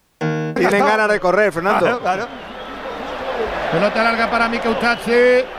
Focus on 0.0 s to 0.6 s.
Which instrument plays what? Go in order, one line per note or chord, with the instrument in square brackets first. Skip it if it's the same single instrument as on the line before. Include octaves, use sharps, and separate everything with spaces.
[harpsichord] D#2